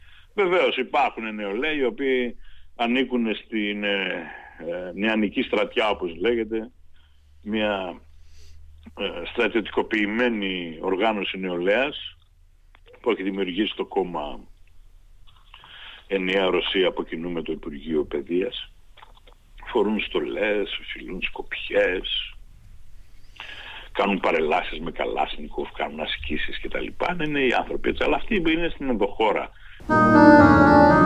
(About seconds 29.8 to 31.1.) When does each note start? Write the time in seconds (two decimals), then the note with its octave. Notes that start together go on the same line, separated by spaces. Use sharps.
29.89 A#2 G3 A#3 D#4
30.14 D4
30.38 E2 C#3 F3 A3 C#4
30.64 D4
30.89 D3 F#3 D#4